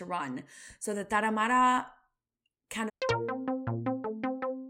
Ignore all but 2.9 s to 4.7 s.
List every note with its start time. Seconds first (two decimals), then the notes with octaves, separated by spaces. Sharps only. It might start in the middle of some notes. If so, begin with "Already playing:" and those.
3.02 C5
3.09 A#2 A#4
3.28 C4
3.48 C4
3.67 A#2
3.86 C4
4.04 A3
4.24 C4
4.42 C4